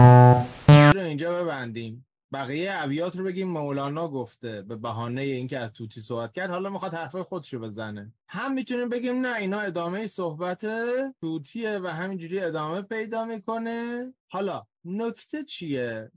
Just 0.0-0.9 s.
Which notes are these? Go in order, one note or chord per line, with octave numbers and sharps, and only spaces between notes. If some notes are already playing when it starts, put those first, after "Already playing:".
Already playing: B2
D3